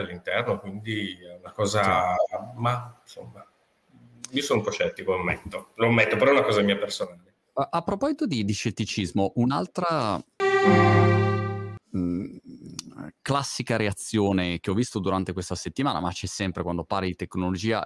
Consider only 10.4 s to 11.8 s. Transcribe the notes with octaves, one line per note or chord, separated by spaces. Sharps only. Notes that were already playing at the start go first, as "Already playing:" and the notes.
Already playing: G4
G#2 F3 G#3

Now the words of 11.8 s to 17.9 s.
mh, classica reazione che ho visto durante questa settimana, ma c'è sempre quando parli di tecnologia